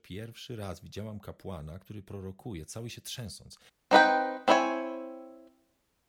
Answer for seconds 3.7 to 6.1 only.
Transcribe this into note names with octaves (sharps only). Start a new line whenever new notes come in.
C4 D#4 B4 G5
C4 D4 E4 C#5 G#5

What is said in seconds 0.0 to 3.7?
Pierwszy raz widziałam kapłana, który prorokuje, cały się trzęsąc.